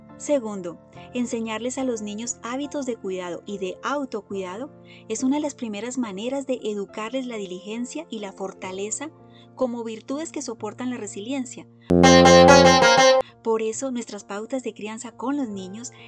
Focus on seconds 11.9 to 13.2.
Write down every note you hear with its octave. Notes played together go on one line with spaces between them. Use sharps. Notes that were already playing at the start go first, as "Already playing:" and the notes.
Already playing: F2
C4
C4
C#4
C4
A#3
C4